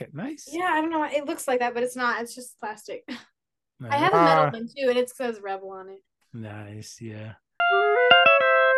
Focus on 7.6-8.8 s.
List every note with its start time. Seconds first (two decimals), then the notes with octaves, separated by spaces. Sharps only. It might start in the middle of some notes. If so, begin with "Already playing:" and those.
Already playing: F5
7.71 G4
7.81 G#4
7.96 B4
8.11 C5 F5
8.26 C#5 E5
8.41 C5 E5